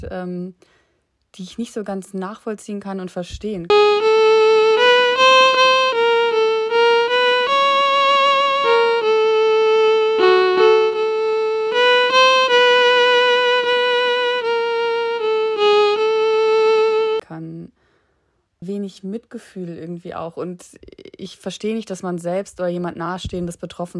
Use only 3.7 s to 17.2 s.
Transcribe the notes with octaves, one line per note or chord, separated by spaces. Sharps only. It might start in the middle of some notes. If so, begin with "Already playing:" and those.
Already playing: G#4
A4
B4
C5
C5
A#4
A4
A#4
B4
C#5
A#4
A4
F#4
A4
A4
B4
C5
B4
B4
A#4
A4
G#4
A4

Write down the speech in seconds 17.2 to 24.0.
kann. Wenig Mitgefühl irgendwie auch. Und ich verstehe nicht, dass man selbst oder jemand nahestehendes betroffen